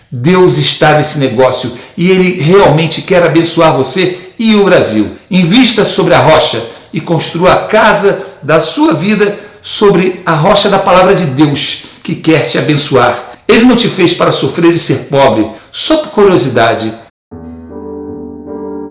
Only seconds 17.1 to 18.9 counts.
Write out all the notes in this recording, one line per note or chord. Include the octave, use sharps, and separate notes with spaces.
E2
D3 G3 A#3
E2
D3 G3 A#3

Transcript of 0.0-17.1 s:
Deus está nesse negócio e ele realmente quer abençoar você e o Brasil. Invista sobre a rocha e construa a casa da sua vida sobre a rocha da palavra de Deus que quer te abençoar. Ele não te fez para sofrer e ser pobre, só por curiosidade.